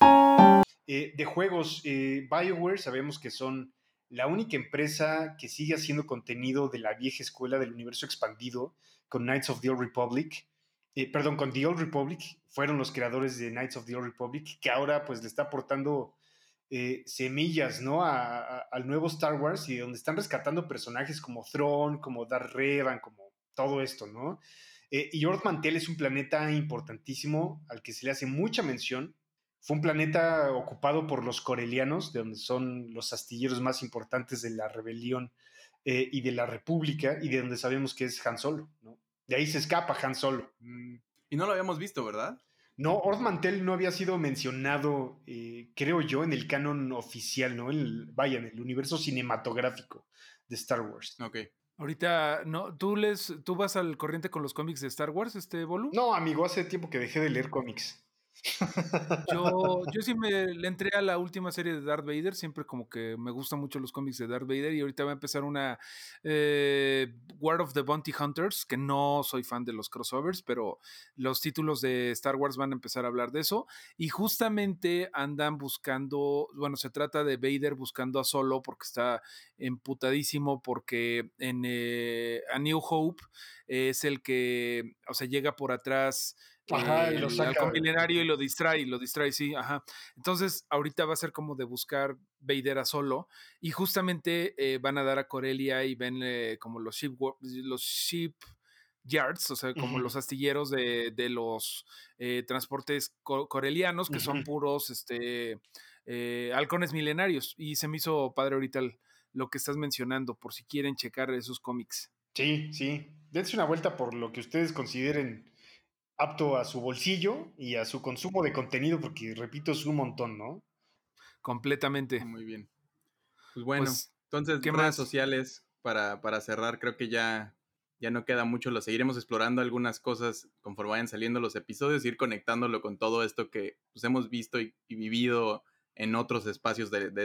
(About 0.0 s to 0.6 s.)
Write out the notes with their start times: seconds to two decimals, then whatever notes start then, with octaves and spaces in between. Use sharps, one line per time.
0.01 C#4 G#5 A#5
0.38 G3 G5 A5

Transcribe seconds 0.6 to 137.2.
eh, de juegos. BioWare sabemos que son la única empresa que sigue haciendo contenido de la vieja escuela del universo expandido con Knights of the Old Republic. perdón, con The Old Republic. Fueron los creadores de Knights of the Old Republic, que ahora pues le está aportando eh, semillas, ¿no? al nuevo Star Wars y donde están rescatando personajes como Thrawn, como Darth Revan, como todo esto, ¿no? Eh, y Ord Mantel es un planeta importantísimo al que se le hace mucha mención. Fue un planeta ocupado por los corelianos, de donde son los astilleros más importantes de la rebelión eh, y de la república, y de donde sabemos que es Han Solo, ¿no? De ahí se escapa Han Solo. Y no lo habíamos visto, ¿verdad? No, Ord Mantel no había sido mencionado, eh, creo yo, en el canon oficial, ¿no? vaya, en el universo cinematográfico de Star Wars. Ok. Ahorita, no, ¿tú les, tú vas al corriente con los cómics de Star Wars, este Bolu? No, amigo, hace tiempo que dejé de leer cómics. Yo, yo sí me le entré a la última serie de Darth Vader, siempre como que me gustan mucho los cómics de Darth Vader y ahorita va a empezar una eh, War of the Bounty Hunters, que no soy fan de los crossovers, pero los títulos de Star Wars van a empezar a hablar de eso y justamente andan buscando, bueno, se trata de Vader buscando a Solo porque está emputadísimo porque en eh, A New Hope es el que, o sea, llega por atrás Ajá, y lo saca. milenario y lo distrae, lo distrae, sí, ajá. Entonces, ahorita va a ser como de buscar Vader a solo y justamente eh, van a dar a Corelia y ven como los ship, los ship yards, o sea, como los astilleros de, los eh, transportes corelianos, que son puros este, eh, halcones milenarios. Y se me hizo padre ahorita lo que estás mencionando, por si quieren checar esos cómics. Sí, sí. Dense una vuelta por lo que ustedes consideren apto a su bolsillo y a su consumo de contenido, porque repito, es un montón, ¿no? Completamente. Muy bien. Pues bueno, pues, entonces, ¿qué redes sociales para, para, cerrar? Creo que ya, ya no queda mucho, lo seguiremos explorando algunas cosas conforme vayan saliendo los episodios, ir conectándolo con todo esto que pues, hemos visto y, vivido en otros espacios de, de,